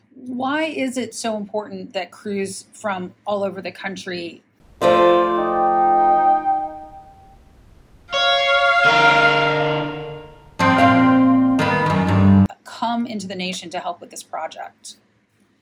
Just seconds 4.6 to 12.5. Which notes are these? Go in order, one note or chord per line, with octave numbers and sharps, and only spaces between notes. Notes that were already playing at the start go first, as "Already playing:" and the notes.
F3 A3 F4 C5 D5
D#4 G5
C#5 F5
D3 A#4
F3 C4
A#2 C4 F5
D#3 A#3 B3
F#2 D#3
D2 G2